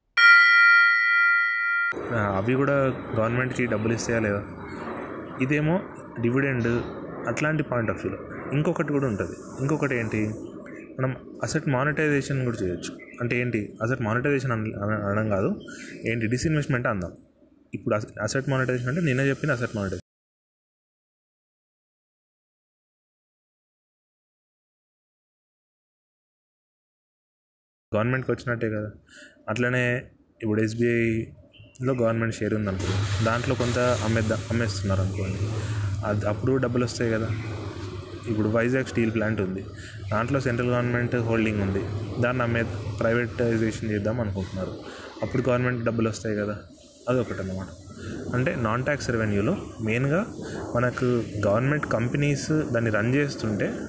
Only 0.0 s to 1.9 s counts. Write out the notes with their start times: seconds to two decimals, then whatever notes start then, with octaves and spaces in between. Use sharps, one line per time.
0.17 F6 A#6 B6 D7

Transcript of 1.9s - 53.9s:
అవి కూడా గవర్నమెంట్కి డబ్బులు ఇస్తాయా లేదా? ఇదేమో డివిడెండ్ అట్లాంటి పాయింట్ ఆఫ్ వ్యూలో ఇంకొకటి కూడా ఉంటుంది. ఇంకొకటి ఏంటి? మనం అసెట్ మానిటైజేషన్ కూడా చేయొచ్చు. అంటే ఏంటి? అసెట్ మానిటైజేషన్ అన అనడం కాదు. ఏంటి? డిస్ఇన్వెస్ట్మెంట్ అందాం. ఇప్పుడు అసెట్ మానిటైజేషన్ అంటే నిన్న చెప్పిన అసెట్ మానిటైజేషన్ గవర్నమెంట్కి వచ్చినట్టే కదా. అట్లనే ఇప్పుడు ఎస్బీఐలో గవర్నమెంట్ షేర్ ఉంది అనుకో దాంట్లో కొంత అమ్మేద్దా అమ్మేస్తున్నారు అనుకోండి. అది అప్పుడు డబ్బులు వస్తాయి కదా. ఇప్పుడు వైజాగ్ స్టీల్ ప్లాంట్ ఉంది. దాంట్లో సెంట్రల్ గవర్నమెంట్ హోల్డింగ్ ఉంది. దాన్ని అమ్మే ప్రైవేటైజేషన్ చేద్దాం అనుకుంటున్నారు. అప్పుడు గవర్నమెంట్ డబ్బులు వస్తాయి కదా. అదొకటి అన్నమాట అంటే నాన్ ట్యాక్స్ రెవెన్యూలో మెయిన్గా మనకు గవర్నమెంట్ కంపెనీస్ దాన్ని రన్ చేస్తుంటే